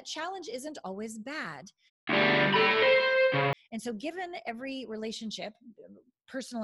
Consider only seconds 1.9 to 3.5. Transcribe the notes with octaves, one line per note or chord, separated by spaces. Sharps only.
D2 G3
A4 B5
C5
C#3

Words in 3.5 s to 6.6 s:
And so, given every relationship, personal